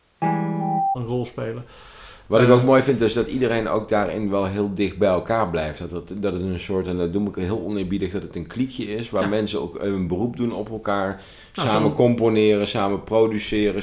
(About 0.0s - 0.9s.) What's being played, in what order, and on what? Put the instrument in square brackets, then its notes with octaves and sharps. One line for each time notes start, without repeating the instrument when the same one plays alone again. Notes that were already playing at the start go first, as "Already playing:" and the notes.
[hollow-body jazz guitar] E3 G3 G#3 [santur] G#5
[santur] G5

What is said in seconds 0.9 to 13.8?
een rol spelen. Wat ik Eh, ook mooi vind is dat iedereen ook daarin wel heel dicht bij elkaar blijft. Dat het, dat het een soort, en dat doe ik heel oneerbiedig, dat het een kliekje is waar Ja. mensen ook een beroep doen op elkaar. Nou, samen zo- componeren, samen produceren,